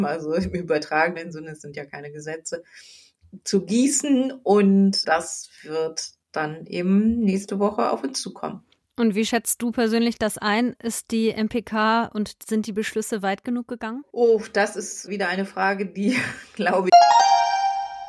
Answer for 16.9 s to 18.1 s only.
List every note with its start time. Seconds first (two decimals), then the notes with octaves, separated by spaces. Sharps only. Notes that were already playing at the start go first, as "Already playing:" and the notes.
16.92 F5
17.01 G#5
17.11 A#5
17.20 G5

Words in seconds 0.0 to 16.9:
also im übertragenen Sinne, es sind ja keine Gesetze, zu gießen. Und das wird dann eben nächste Woche auf uns zukommen. Und wie schätzt du persönlich das ein? Ist die MPK und sind die Beschlüsse weit genug gegangen? Oh, das ist wieder eine Frage, die, glaube